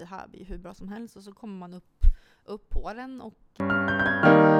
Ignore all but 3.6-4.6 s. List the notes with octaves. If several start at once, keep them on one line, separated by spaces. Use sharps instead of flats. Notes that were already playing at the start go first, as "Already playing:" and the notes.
Already playing: G2 G3 C#4
F6
G6
G6
G#6
D#3 G3 A#3 D#4 F6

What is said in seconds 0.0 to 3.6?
det här blir ju hur bra som helst och så kommer man upp, upp på den och